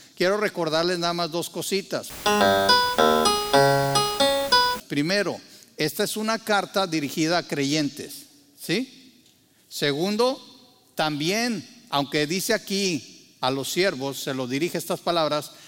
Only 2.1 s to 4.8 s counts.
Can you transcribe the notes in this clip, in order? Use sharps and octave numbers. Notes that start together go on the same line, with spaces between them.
G#3
G2
B4
D#2
G#4
C#3
G#4
C#4
B4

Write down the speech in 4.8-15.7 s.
Primero, esta es una carta dirigida a creyentes, ¿sí? Segundo, también, aunque dice aquí a los siervos, se lo dirige estas palabras,